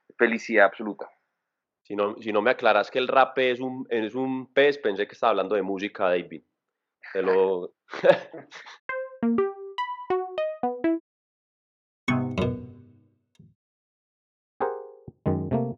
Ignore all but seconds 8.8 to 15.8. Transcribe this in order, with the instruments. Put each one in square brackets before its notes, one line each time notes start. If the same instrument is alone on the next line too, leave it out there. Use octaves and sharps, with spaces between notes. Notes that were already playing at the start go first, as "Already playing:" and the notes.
[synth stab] C5
A#3
G4
B5
F#4
D#5
B3
E4
[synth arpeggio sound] G#2 C3 B3 [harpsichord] C#6
[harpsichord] F#2 B2
[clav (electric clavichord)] G4 G#4 A#4 C5 F#5
F#2 D#3 G#3
C3 A3 A#3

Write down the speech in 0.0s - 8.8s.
felicidad absoluta. Si no, si no me aclaras que el rap es un, es un pez, pensé que estaba hablando de música, David. Te lo...